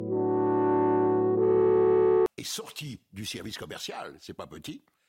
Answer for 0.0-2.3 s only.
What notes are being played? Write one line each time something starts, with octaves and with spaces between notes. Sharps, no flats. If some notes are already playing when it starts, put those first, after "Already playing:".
Already playing: A2 F#3 B3
D4 F#4
F#4 A4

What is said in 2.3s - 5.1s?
est sortie du service commercial, c'est pas petit,